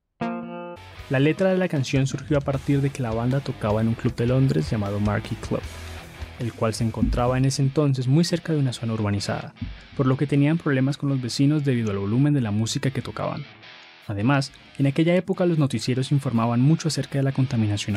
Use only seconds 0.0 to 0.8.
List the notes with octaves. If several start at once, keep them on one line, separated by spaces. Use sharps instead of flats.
F3 A#3
F3